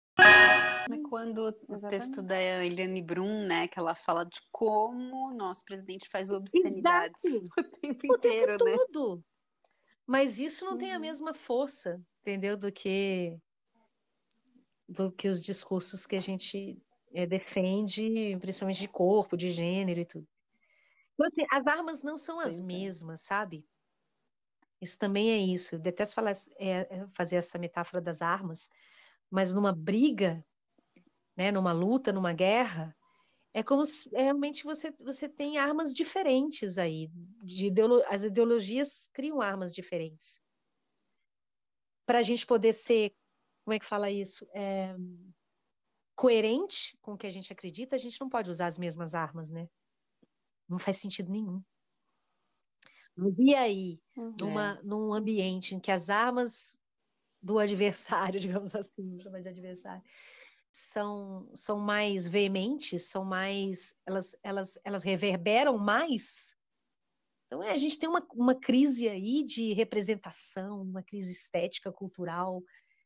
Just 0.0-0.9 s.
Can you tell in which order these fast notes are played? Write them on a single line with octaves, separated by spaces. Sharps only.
F#4 G#5 D#5